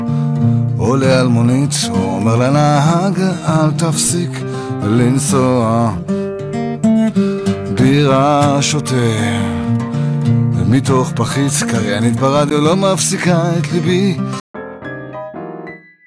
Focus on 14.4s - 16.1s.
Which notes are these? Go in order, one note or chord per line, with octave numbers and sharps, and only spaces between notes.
E1 C4 A4 G#6
D1 C3 D4 D#4 G#6
D#5 G5 B5
E3 F#3 G3 A#3 D#4 F4
B6